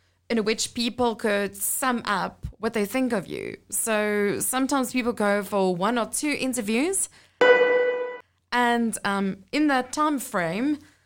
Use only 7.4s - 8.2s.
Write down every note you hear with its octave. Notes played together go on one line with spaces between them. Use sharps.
B4